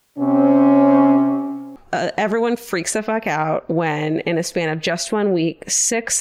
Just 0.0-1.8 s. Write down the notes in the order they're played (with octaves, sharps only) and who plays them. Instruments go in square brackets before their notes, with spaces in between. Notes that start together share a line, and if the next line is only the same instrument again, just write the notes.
[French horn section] C3 C4 C#4